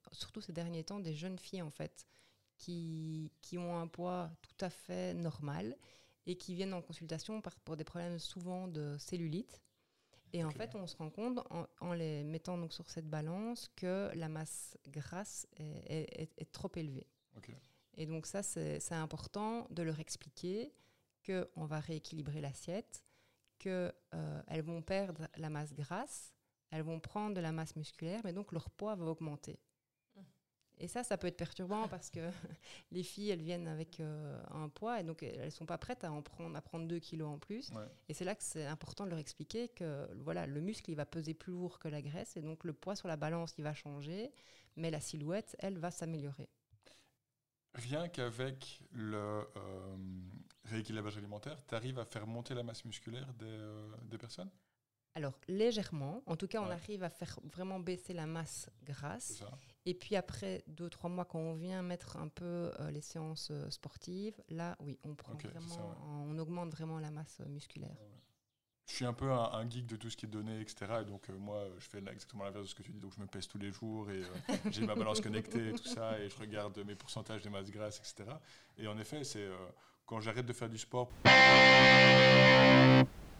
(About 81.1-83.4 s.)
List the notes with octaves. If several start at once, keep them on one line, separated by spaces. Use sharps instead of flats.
C2 C4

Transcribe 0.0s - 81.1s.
surtout ces derniers temps, des jeunes filles en fait qui, qui ont un poids tout à fait normal et qui viennent en consultation par- pour des problèmes souvent de cellulite. Et en fait, on se rend compte en, en les mettant donc sur cette balance que la masse grasse est, est- est- est trop élevée. Et donc ça, c'est important de leur expliquer qu'on va rééquilibrer l'assiette, qu'elles vont perdre la masse grasse, elles vont prendre de la masse musculaire, mais donc leur poids va augmenter. Mm. Et ça, ça peut être perturbant parce que les filles, elles viennent avec euh, un poids et donc elles ne sont pas prêtes à en prendre, à prendre 2 kilos en plus. Ouais. Et c'est là que c'est important de leur expliquer que voilà, le muscle, il va peser plus lourd que la graisse et donc le poids sur la balance, il va changer, mais la silhouette, elle, va s'améliorer. Rien qu'avec le euh, rééquilibrage alimentaire, tu arrives à faire monter la masse musculaire des, euh, des personnes? Alors, légèrement. En tout cas, on arrive à faire vraiment baisser la masse grasse. Et puis après, deux, trois mois, quand on vient mettre un peu euh, les séances sportives, là, oui, on prend vraiment, ça, ouais. on augmente vraiment la masse musculaire. Je suis un peu un, un geek de tout ce qui est donné, etc. Et donc, euh, moi, je fais exactement l'inverse de ce que tu dis. Donc, je me pèse tous les jours et euh, j'ai ma balance connectée et tout ça. Et je regarde mes pourcentages de masse grasse, etc. Et en effet, c'est euh, quand j'arrête de faire du sport